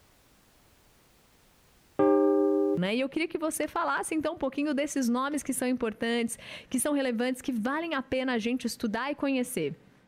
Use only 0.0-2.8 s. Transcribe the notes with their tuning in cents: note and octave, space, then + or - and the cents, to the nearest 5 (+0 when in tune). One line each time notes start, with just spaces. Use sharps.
D#4 -30 G4 +25 C#5 -45